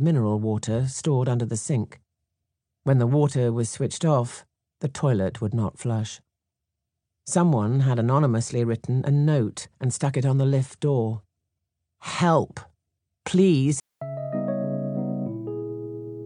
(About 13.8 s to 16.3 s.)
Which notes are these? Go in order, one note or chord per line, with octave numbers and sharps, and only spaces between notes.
C#3 E5
D#5
G3 B3 D#4 D#5
C#5
C#3
G3 B3 D#4
A#2 E4
G#4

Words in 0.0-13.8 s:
mineral water stored under the sink. When the water was switched off, the toilet would not flush. Someone had anonymously written a note and stuck it on the lift door. Help! Please